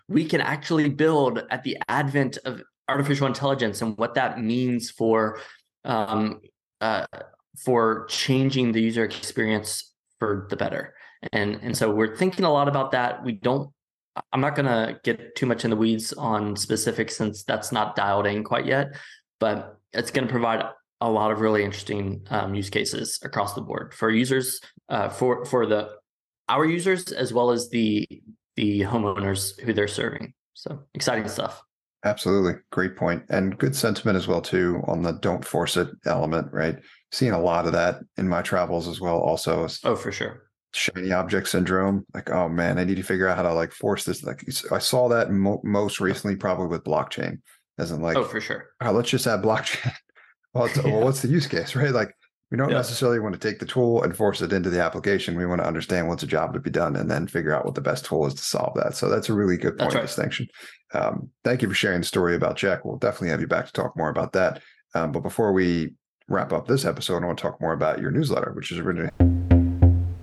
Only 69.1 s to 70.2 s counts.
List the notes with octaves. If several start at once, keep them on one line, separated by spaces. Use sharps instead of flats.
F2
F2
F2